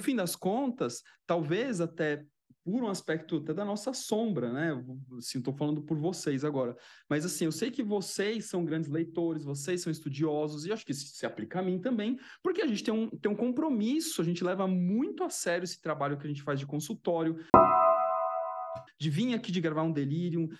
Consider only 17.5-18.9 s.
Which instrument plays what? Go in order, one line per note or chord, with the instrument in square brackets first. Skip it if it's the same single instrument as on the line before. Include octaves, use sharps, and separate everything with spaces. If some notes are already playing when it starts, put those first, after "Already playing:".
[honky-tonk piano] E5 F#5 B5 C6 D#6 E6